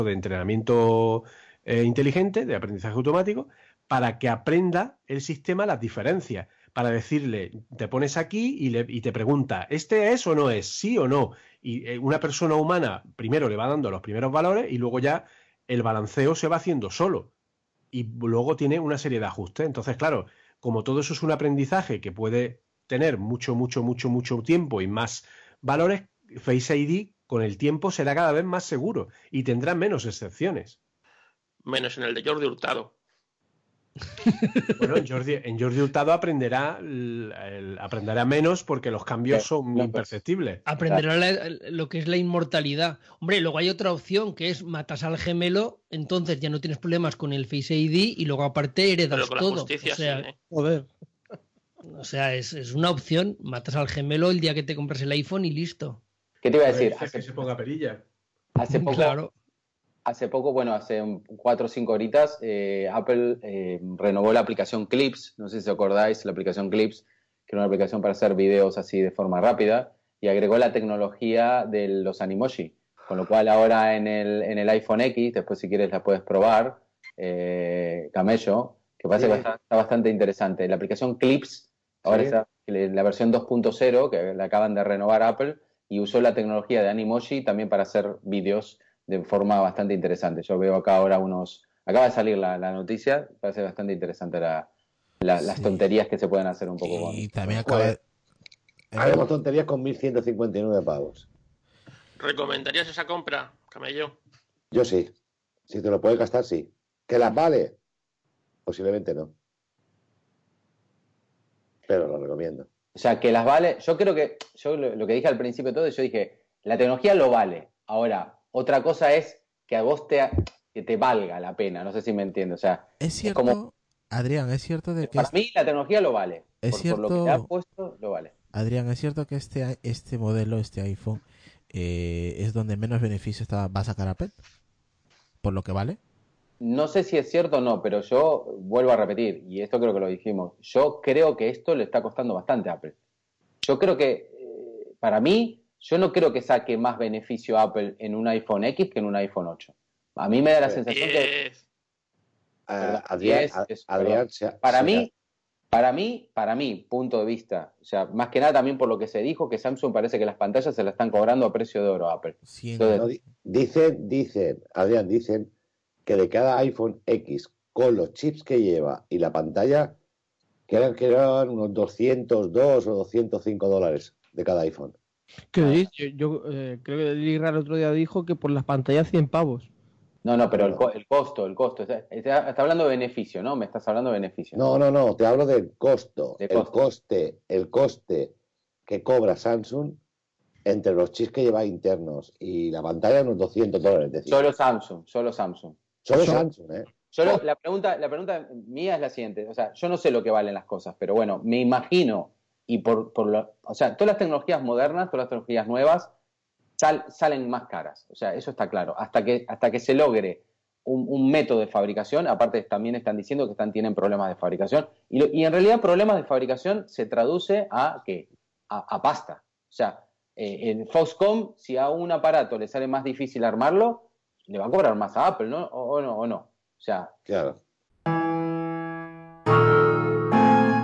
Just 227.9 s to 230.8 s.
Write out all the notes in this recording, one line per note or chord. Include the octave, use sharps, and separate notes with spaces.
E3
A#2 D#3 F3 D#4 A4 C#6 F6
A3 A#3 C4 G#5